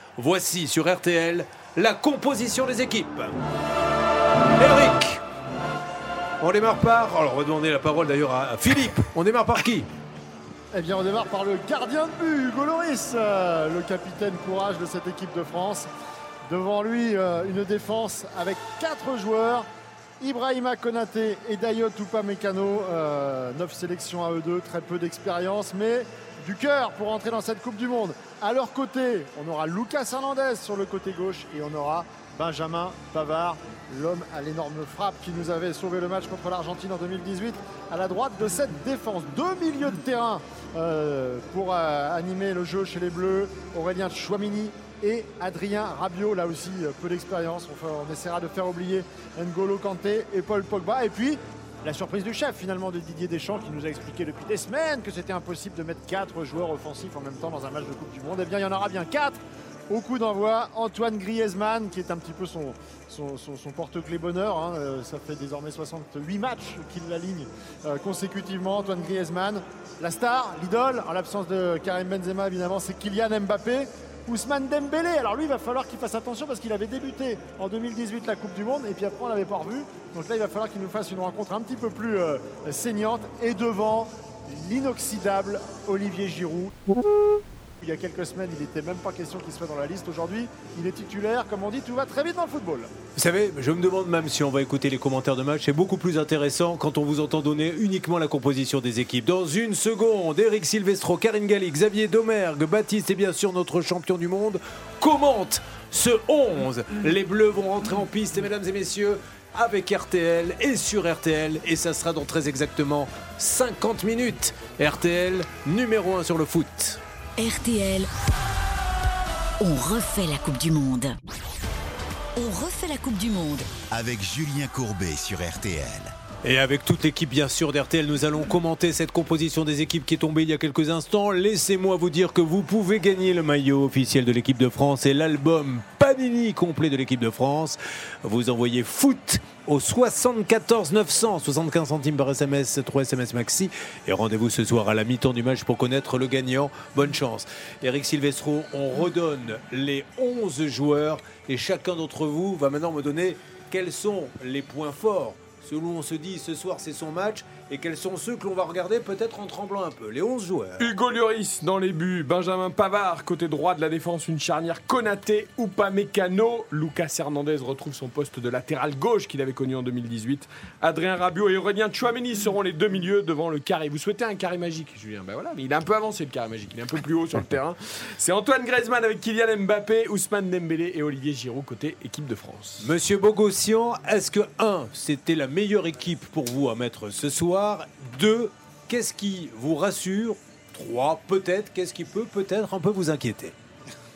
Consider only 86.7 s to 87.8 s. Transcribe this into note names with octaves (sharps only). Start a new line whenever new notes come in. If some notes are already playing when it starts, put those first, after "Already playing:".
G3
B3
G#4